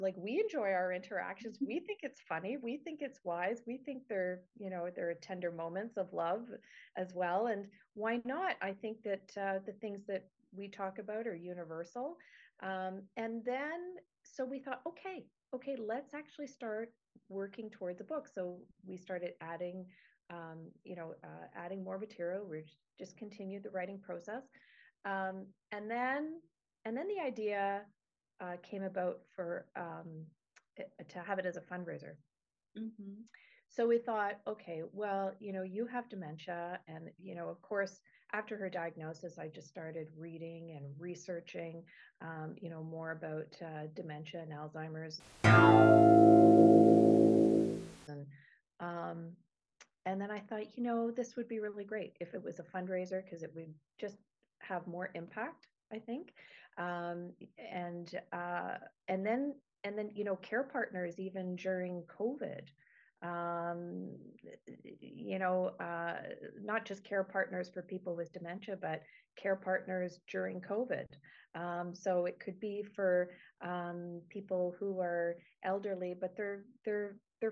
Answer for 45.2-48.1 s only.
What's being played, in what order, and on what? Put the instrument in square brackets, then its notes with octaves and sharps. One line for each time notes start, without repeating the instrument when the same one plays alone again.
[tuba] A1 [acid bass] A2 [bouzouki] F4 E5 F5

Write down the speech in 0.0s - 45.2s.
Like we enjoy our interactions. We think it's funny. We think it's wise. We think they're, you know, there are tender moments of love as well. And why not? I think that uh, the things that we talk about are universal. Um, and then, so we thought, okay, okay, let's actually start working towards a book. So we started adding, um, you know, uh, adding more material. We just continued the writing process. Um, and then, and then the idea uh, came about for um, it, to have it as a fundraiser. Mm-hmm. So we thought, okay, well, you know, you have dementia. And, you know, of course, after her diagnosis, I just started reading and researching, um, you know, more about uh, dementia and Alzheimer's.